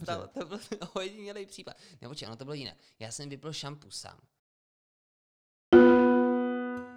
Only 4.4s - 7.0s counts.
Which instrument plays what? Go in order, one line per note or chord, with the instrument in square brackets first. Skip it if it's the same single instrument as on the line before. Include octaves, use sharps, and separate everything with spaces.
[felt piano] B3 [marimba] F4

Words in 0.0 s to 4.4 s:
stalo, to byl ojedinělý případ. Nebo či, ono to bylo jinak. Já jsem vypil šampus sám.